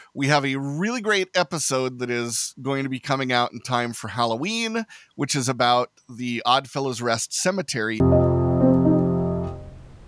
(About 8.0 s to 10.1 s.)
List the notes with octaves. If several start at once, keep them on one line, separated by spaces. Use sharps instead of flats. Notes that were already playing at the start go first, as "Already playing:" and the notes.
Already playing: F2 C3 F3
D#5
C4
D#4